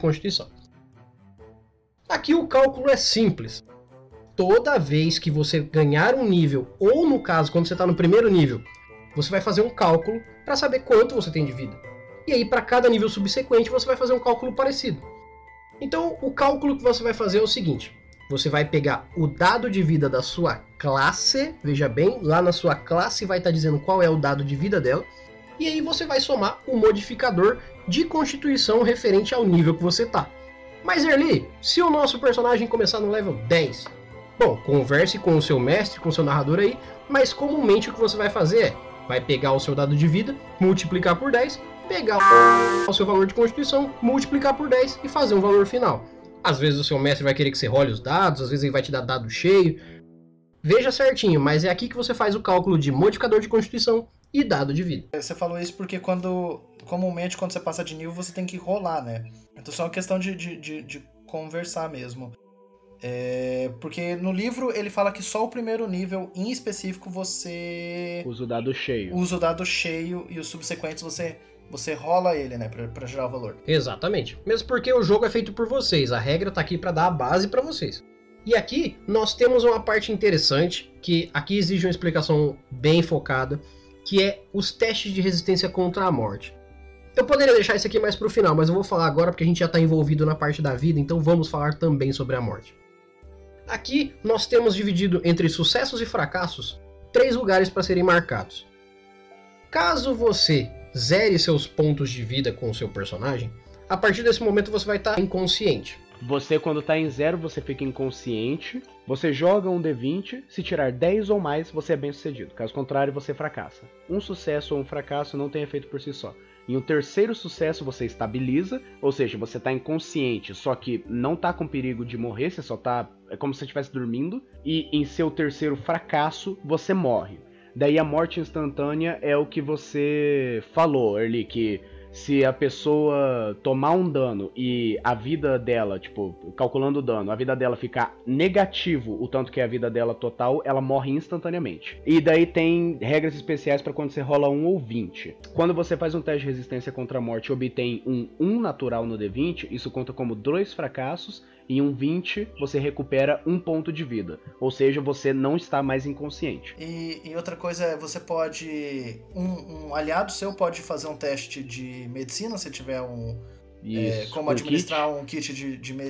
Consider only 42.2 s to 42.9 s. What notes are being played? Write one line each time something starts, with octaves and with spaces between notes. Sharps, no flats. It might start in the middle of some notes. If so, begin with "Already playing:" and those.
Already playing: G3 G4
A#2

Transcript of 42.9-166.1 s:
o seu valor de constituição, multiplicar por 10 e fazer um valor final. Às vezes o seu mestre vai querer que você role os dados, às vezes ele vai te dar dado cheio. Veja certinho, mas é aqui que você faz o cálculo de modificador de constituição e dado de vida. Você falou isso porque quando. Comumente, quando você passa de nível, você tem que rolar, né? Então só é uma questão de, de, de, de conversar mesmo. É, porque no livro ele fala que só o primeiro nível em específico você usa o dado cheio. Usa o dado cheio e os subsequentes você você rola ele, né, para gerar o valor. Exatamente. Mesmo porque o jogo é feito por vocês, a regra tá aqui para dar a base para vocês. E aqui nós temos uma parte interessante que aqui exige uma explicação bem focada, que é os testes de resistência contra a morte. Eu poderia deixar isso aqui mais pro final, mas eu vou falar agora porque a gente já está envolvido na parte da vida, então vamos falar também sobre a morte. Aqui nós temos dividido entre sucessos e fracassos três lugares para serem marcados. Caso você zere seus pontos de vida com o seu personagem, a partir desse momento você vai estar tá inconsciente. Você, quando tá em zero, você fica inconsciente. Você joga um D20. Se tirar 10 ou mais, você é bem sucedido. Caso contrário, você fracassa. Um sucesso ou um fracasso não tem efeito por si só. Em um terceiro sucesso, você estabiliza, ou seja, você tá inconsciente, só que não tá com perigo de morrer, você só tá. É como se você estivesse dormindo. E em seu terceiro fracasso, você morre. Daí a morte instantânea é o que você falou, Erli, que se a pessoa tomar um dano e a vida dela, tipo, calculando o dano, a vida dela ficar negativo, o tanto que é a vida dela total, ela morre instantaneamente. E daí tem regras especiais para quando você rola 1 ou 20. Quando você faz um teste de resistência contra a morte e obtém um 1 natural no D20, isso conta como dois fracassos em um 20, você recupera um ponto de vida. Ou seja, você não está mais inconsciente. E, e outra coisa é, você pode. Um, um, aliado seu pode fazer um teste de medicina se tiver um. É, Isso, é, como administrar kit. um kit de, de,